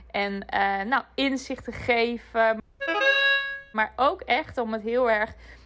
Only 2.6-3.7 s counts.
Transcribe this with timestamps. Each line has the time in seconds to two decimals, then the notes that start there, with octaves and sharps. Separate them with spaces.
2.81 C#5
2.87 E4
2.94 G#4
3.00 C#5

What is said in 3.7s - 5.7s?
Maar ook echt om het heel erg